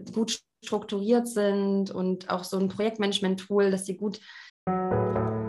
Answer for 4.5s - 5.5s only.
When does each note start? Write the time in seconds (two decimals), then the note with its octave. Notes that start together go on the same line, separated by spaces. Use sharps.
4.67 F#3
4.91 A2 G#4 B4
5.16 A2